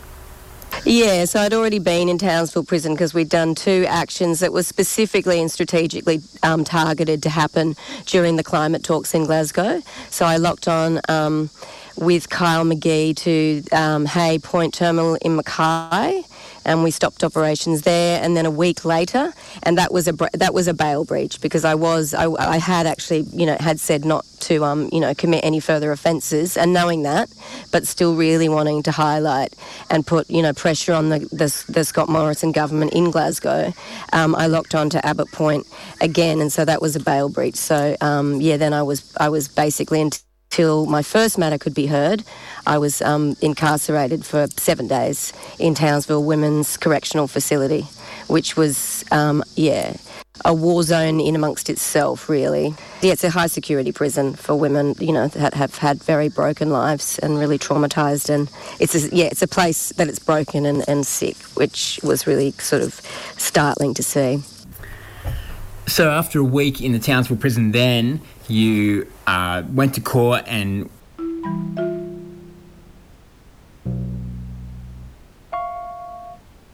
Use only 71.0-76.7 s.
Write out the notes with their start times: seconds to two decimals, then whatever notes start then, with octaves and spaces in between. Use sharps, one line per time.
71.19 E4
71.43 E3 G3 B5
71.77 F4 E5
73.86 B1
75.52 E5 F5 C#6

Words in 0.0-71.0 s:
Yeah, so I'd already been in Townsville prison because we'd done two actions that were specifically and strategically um, targeted to happen during the climate talks in Glasgow. So I locked on um, with Kyle McGee to um, Hay Point Terminal in Mackay and we stopped operations there. And then a week later, and that was a that was a bail breach because I was I, I had actually you know had said not to um, you know commit any further offences, and knowing that, but still really wanting to highlight and put you know pressure on the the, the Scott Morrison government in Glasgow, um, I locked on to Abbott Point again, and so that was a bail breach. So um, yeah, then I was I was basically. Until my first matter could be heard, I was um, incarcerated for seven days in Townsville Women's Correctional Facility, which was, um, yeah, a war zone in amongst itself, really. Yeah, it's a high security prison for women, you know, that have had very broken lives and really traumatised. And it's, a, yeah, it's a place that it's broken and, and sick, which was really sort of startling to see. So after a week in the Townsville prison, then you uh, went to court and